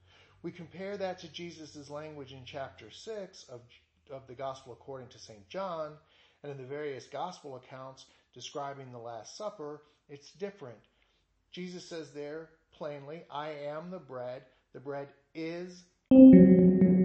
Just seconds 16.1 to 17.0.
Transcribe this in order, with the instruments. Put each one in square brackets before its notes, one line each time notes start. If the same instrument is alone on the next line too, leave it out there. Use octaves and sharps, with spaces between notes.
[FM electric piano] C4
F#3
F#3
F#3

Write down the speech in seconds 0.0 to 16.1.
We compare that to Jesus' language in chapter 6 of, of the gospel according to St. John and in the various gospel accounts describing the Last Supper, it's different. Jesus says there plainly, I am the bread. The bread is